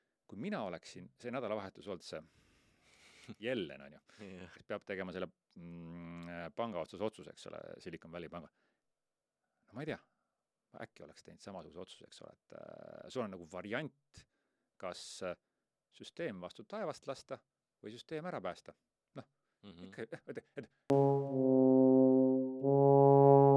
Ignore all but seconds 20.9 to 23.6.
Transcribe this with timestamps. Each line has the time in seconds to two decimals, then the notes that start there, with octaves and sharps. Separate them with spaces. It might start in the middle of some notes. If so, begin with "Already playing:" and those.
Already playing: C#3
21.31 C3
22.64 C#3